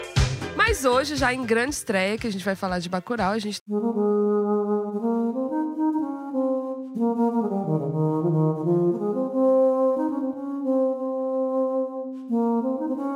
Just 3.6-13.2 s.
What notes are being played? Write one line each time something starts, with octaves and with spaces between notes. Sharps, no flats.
G#3
A#3
G#3
G#3
A#3
C4
D#4
D#4
D#4
C#4
C4
G#3
A#3
A#3
A#3
G#3
G3
D#3
C#3
D#3
F3
D#3
D#3
F3
A#3
G#3
C4
C4
D#4
C#4
C4
C#4
C4
C4
A#3
C4
D#4
C4
C#4